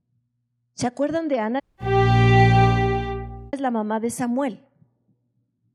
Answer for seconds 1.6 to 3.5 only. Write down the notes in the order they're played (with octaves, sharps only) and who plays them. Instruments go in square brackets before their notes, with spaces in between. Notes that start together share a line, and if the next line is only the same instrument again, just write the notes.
[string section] A#1 G4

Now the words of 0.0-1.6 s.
¿Se acuerdan de Ana?